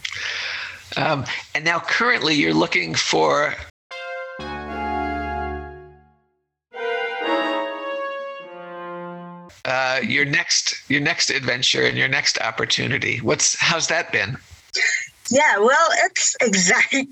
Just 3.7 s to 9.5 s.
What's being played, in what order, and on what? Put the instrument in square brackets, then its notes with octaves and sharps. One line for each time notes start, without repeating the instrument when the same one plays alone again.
[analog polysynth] C5 F5
D2 F#4 G#5
[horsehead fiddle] G#4 F5
[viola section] A#4 B4 F5 G5
D#4 E4 G#4 C#5 A#5
C#5
F3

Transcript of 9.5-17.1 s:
uh, your next your next adventure and your next opportunity. What's how's that been? Yeah, well, it's exciting.